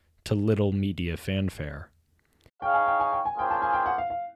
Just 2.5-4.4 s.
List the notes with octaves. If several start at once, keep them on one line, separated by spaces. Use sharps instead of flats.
D#4 G#4 C#5 F5 G5
G#5
G5
G#5
G5
G#5
A#3 C#4 F4 G#4 C5 G5
A5
G#5
G5
F#5
F5
F5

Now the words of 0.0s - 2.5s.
to little media fanfare.